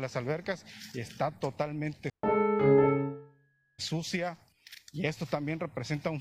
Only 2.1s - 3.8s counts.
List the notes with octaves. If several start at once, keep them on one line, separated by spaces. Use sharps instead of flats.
G#3 A4
C#3 G#4
A4